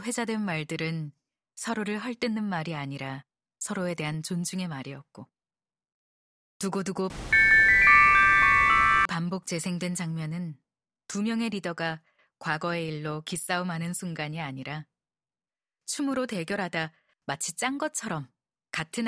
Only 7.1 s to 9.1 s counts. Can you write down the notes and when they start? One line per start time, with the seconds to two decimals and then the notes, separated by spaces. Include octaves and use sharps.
7.33 G6 A6 C#7
7.51 A6 C#7
7.60 G6
7.68 B6
7.82 D7
7.87 D6 A6 C#7
8.15 G6
8.42 C#6
8.70 E6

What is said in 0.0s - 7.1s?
회자된 말들은 서로를 헐뜯는 말이 아니라 서로에 대한 존중의 말이었고, 두고두고